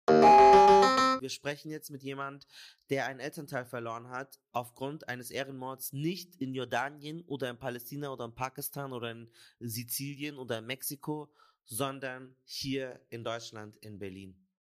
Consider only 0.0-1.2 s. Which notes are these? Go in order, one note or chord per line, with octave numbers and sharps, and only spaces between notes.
D#2
C3 G#5
C3
G3
G3
C4
C4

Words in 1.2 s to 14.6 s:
Wir sprechen jetzt mit jemand, der einen Elternteil verloren hat, aufgrund eines Ehrenmords nicht in Jordanien oder in Palästina oder in Pakistan oder in Sizilien oder in Mexiko, sondern hier in Deutschland, in Berlin.